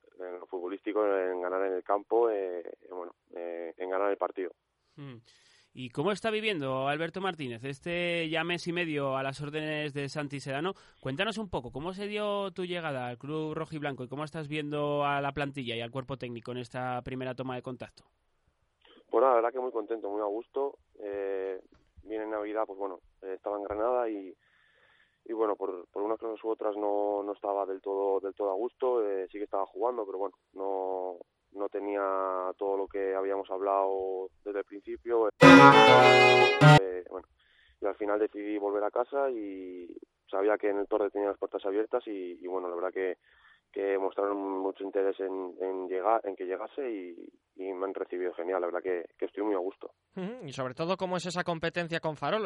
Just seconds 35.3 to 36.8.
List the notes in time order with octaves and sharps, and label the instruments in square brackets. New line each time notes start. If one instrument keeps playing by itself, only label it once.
[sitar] F2 F3 [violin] B4
[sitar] C#3
[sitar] A2 [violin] A4
[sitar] B2
[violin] G#4
[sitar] D3